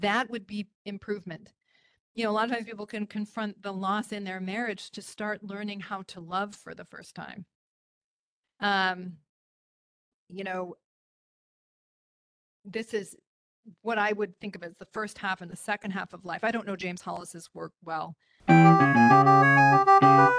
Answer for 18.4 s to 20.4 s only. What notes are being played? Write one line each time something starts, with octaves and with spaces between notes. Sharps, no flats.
E2 E3 G5
G4
C#3 C#5
A#2 G#5
C#3 G4
G4
C#5
G#5
G4
G4
C#3 G4
B4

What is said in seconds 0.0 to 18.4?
that would be improvement you know a lot of times people can confront the loss in their marriage to start learning how to love for the first time um you know, this is what I would think of as the first half and the second half of life. I don't know James Hollis's work well,